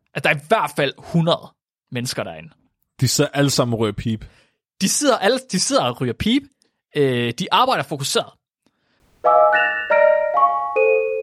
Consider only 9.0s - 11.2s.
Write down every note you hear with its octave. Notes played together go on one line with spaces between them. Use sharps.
B4 D#5 F5 G#5 D6 E6
F#6 A6 A#6 E7 F7
D5 D#5 A#5 F6 A#6 D7
F5 G#5 C#6
A4 C5 D#7